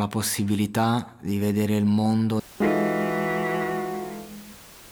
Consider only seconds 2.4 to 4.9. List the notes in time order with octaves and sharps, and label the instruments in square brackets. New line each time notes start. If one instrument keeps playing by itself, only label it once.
[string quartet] E3 [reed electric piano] G#3 [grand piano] D#4 F4 A4 [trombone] F#4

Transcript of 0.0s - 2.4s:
la possibilità di vedere il mondo